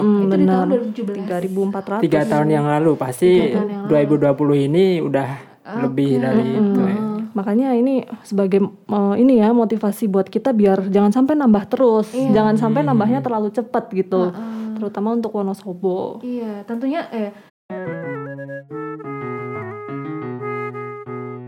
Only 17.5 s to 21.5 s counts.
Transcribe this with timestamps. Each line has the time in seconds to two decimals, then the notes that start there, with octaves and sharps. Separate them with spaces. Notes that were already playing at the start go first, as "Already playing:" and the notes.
17.70 F#3 D#5
17.78 C#5
17.85 E3 B4
17.93 C#5
18.03 C#3 B4
18.15 A4
18.26 C#5
18.37 C#5
18.48 C#5
18.70 D#3 A4
18.98 A4
19.04 C#3 G#4
19.21 B2
19.38 B2
19.55 A2
19.62 F#4
19.71 G#4
19.88 C#3
20.05 D#3
20.22 B2
20.39 B2 G#4
20.73 G#4
21.06 B2 G#4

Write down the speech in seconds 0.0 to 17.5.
Hmm, Itu di tahun benar. 2017. 3.400. Tiga tahun yang lalu pasti yang 2020 ini udah lebih dari itu ya. Makanya ini sebagai eh, ini ya motivasi buat kita biar jangan sampai nambah terus, jangan sampai nambahnya terlalu cepat gitu. Terutama untuk Wonosobo. Iya, tentunya eh